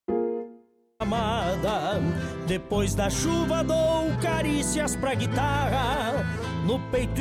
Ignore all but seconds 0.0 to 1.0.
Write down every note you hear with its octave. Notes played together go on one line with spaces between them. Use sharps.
A#3 F4 G#4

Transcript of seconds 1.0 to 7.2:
amada. Depois da chuva dou carícias pra guitarra, no peito